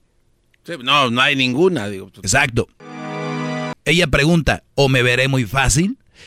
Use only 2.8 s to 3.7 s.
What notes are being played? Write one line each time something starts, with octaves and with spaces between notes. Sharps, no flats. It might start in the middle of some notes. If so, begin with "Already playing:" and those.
Already playing: D#3 G#3 B3 D6
B5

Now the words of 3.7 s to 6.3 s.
Ella pregunta, ¿o me veré muy fácil?